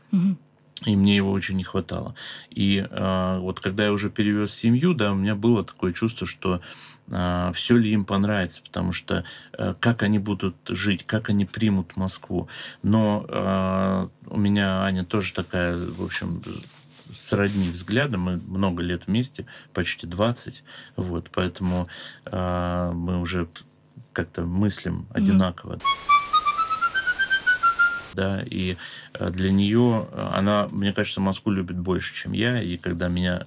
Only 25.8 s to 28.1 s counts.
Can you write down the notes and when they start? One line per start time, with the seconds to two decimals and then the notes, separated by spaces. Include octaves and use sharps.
25.84 C#6
26.09 D6
26.33 D#6
26.45 D6
26.58 E6
26.70 E6
26.82 F6
26.94 G6
27.06 F#6
27.19 G6
27.30 G6
27.47 F#6
27.63 F6
27.79 F6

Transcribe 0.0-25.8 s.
Угу и мне его очень не хватало. И э, вот когда я уже перевез семью, да, у меня было такое чувство, что э, все ли им понравится, потому что э, как они будут жить, как они примут Москву. Но э, у меня Аня тоже такая, в общем, сродни взглядом. Мы много лет вместе, почти 20. Вот, поэтому э, мы уже как-то мыслим одинаково, mm-hmm.